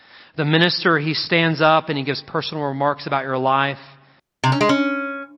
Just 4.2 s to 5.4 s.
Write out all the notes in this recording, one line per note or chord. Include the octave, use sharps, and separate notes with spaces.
C3
C#4
G#3
C#4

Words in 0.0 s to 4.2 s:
The minister, he stands up and he gives personal remarks about your life.